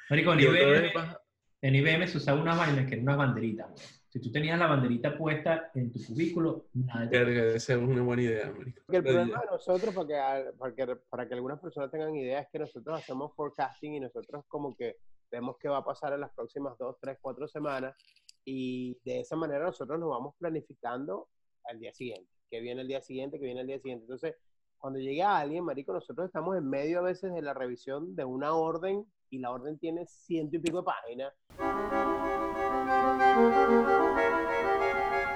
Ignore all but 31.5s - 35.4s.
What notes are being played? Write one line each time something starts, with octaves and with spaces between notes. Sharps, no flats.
C#4 E4 G4 C#5
G#3
C#4 E4 G4 C#5
E4
G4 C#5
E4
G4 C#5
C4
G4 C5 G5
C4
G4 C5 G5
A#3
C#4 G4
A#3
C#4 G4
E4
A#4 C#5 E5
E4
A#4 C#5 E5
G4
C#5 F5 G#5
G4
C#5 F5 G#5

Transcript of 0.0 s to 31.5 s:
Marico, en IBM, en IBM se usaba una vaina que era una banderita, güey. Si tú tenías la banderita puesta en tu cubículo, nada. Esa es una buena idea, marico. El problema de nosotros, para que, para, que, algunas personas tengan idea, es que nosotros hacemos forecasting y nosotros como que vemos qué va a pasar en las próximas dos, tres, cuatro semanas y de esa manera nosotros nos vamos planificando al día siguiente, que viene el día siguiente, que viene el día siguiente. Entonces, cuando llega alguien, marico, nosotros estamos en medio a veces de la revisión de una orden y la orden tiene ciento y pico de páginas